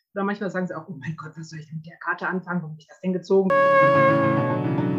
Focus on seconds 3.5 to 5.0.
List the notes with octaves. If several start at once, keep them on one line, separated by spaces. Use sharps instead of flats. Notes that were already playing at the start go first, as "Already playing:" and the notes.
Already playing: D3 F#3 C#5
C#3 E3
A2 C#3
C#3 E3
A2 C#3
B2 D3
D3 F#3
C#3 E3
D3 F#3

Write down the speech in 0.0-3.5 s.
Oder manchmal sagen sie auch, oh mein Gott, was soll ich mit der Karte anfangen? Warum habe ich das denn gezogen?